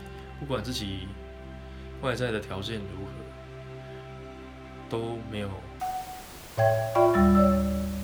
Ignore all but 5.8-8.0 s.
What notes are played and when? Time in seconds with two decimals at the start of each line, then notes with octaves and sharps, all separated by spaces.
5.81 F#5
6.58 A2 C#5 E5 G5 G#6
6.95 F4 D5 E5 G5 B5 C#6
7.14 D2 G3 E6 A6
7.35 C#5 D5 E6